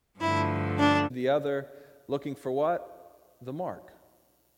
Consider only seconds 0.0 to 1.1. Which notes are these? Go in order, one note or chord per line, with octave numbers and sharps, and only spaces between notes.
G2 D3 F3 A3 E4
D4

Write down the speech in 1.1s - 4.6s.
the other, looking for what? The mark,